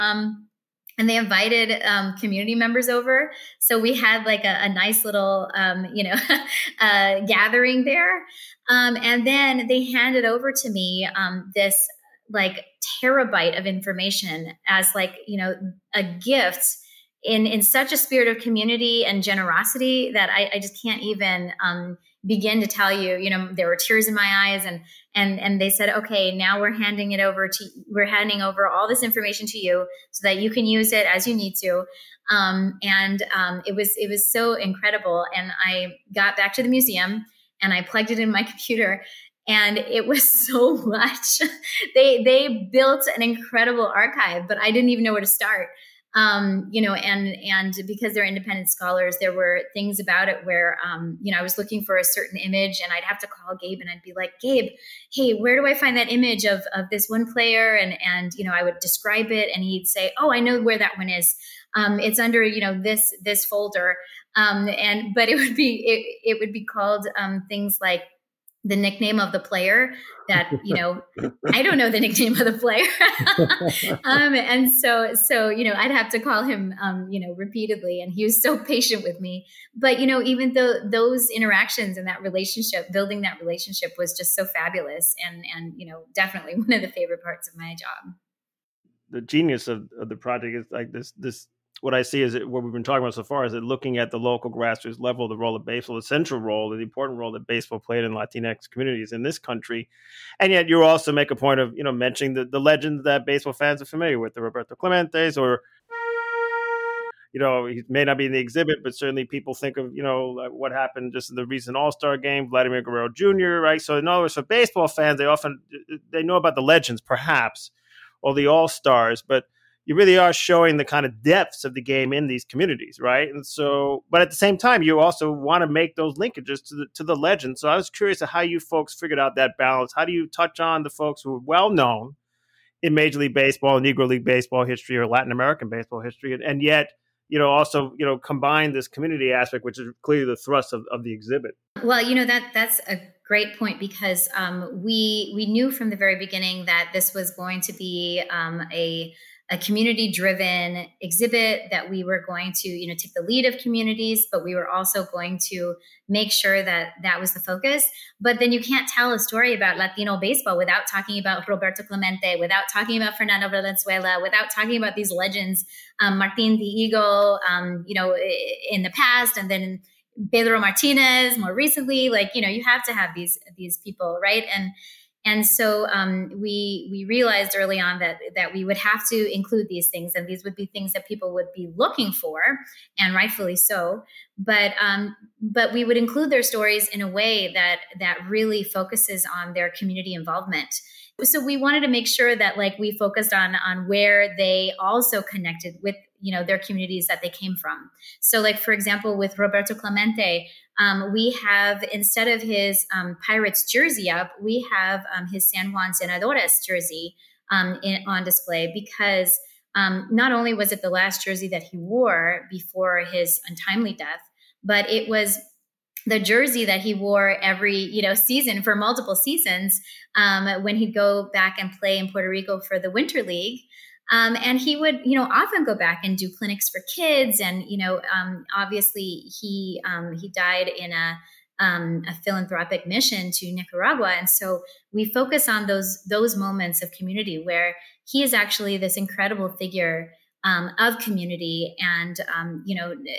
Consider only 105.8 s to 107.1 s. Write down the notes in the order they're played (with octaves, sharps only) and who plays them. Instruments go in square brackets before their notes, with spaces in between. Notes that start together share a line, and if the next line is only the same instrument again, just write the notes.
[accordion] A#4